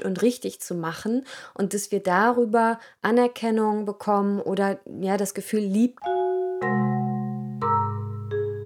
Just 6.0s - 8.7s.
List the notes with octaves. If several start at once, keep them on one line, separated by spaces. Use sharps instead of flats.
F#4 F5 G#5
C3 G#3 A#4 F#5 C6 A#6
G#2 A#4 A#5 D6 E6
G#4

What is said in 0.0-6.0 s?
und richtig zu machen und dass wir darüber Anerkennung bekommen oder ja das Gefühl, lieb